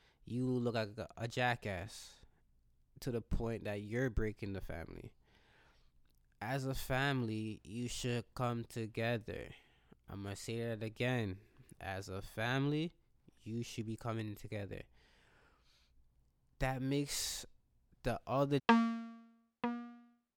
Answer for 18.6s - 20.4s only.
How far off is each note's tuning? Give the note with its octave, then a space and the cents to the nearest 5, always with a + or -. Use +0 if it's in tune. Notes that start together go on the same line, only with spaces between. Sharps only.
A#3 -25
A#3 +40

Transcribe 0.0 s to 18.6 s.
you look like a, jackass to the point that you're breaking the family. As a family, you should come together. I'm going to say that again. As a family, you should be coming together. That makes the other